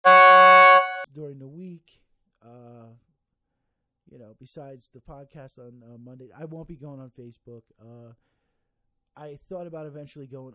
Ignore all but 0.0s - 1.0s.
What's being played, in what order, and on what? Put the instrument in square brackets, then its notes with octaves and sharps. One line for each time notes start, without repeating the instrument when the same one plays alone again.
[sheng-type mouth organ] C#5 F#5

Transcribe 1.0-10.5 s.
during the week. Uh, you know, besides the podcast on uh, Monday, I won't be going on Facebook. Uh, I thought about eventually going